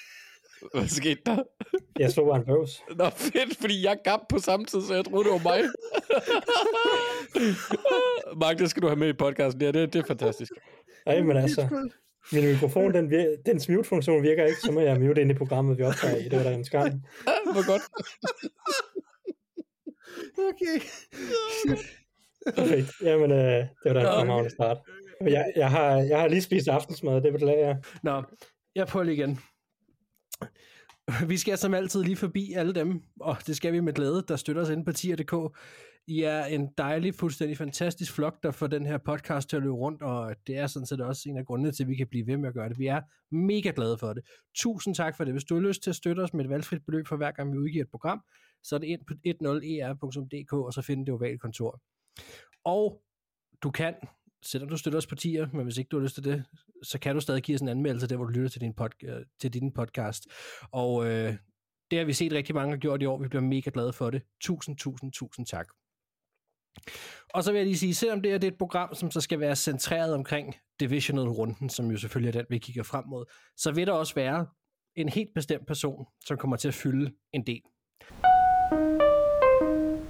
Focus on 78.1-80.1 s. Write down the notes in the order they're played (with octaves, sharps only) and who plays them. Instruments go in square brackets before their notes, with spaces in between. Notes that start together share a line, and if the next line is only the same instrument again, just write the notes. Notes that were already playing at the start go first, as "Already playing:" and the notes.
[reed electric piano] F#5
D#4
D5
C5
D#4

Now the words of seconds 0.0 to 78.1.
Hvad skete der? Jeg slog bare en bøvs. Nå fedt, fordi jeg gab på samme tid, så jeg troede, det var mig. Mark, det skal du have med i podcasten. Ja, det, det er fantastisk. Ej, men altså, min mikrofon, den, vir- dens mute-funktion virker ikke, så må jeg mute ind i programmet, vi optager i. Det var da en skam. Hvor godt. Okay. Perfekt. Jamen, øh, det var da en fremragende start. Jeg, jeg, har, jeg har lige spist aftensmad, det beklager jeg. Nå, jeg prøver lige igen. Vi skal som altid lige forbi alle dem, og det skal vi med glæde, der støtter os inde på tier.dk. I er en dejlig, fuldstændig fantastisk flok, der får den her podcast til at løbe rundt, og det er sådan set også en af grundene til, at vi kan blive ved med at gøre det. Vi er mega glade for det. Tusind tak for det. Hvis du har lyst til at støtte os med et valgfrit beløb for hver gang vi udgiver et program, så er det ind på 10er.dk, e og så finder det ovale kontor. Og du kan, selvom du støtter os partier, men hvis ikke du har lyst til det, så kan du stadig give os en anmeldelse der, hvor du lytter til din, pod, øh, til din podcast. Og øh, det har vi set rigtig mange har gjort i år. Vi bliver mega glade for det. Tusind, tusind, tusind tak. Og så vil jeg lige sige, selvom det her det er et program, som så skal være centreret omkring divisional-runden, som jo selvfølgelig er den, vi kigger frem mod, så vil der også være en helt bestemt person, som kommer til at fylde en del.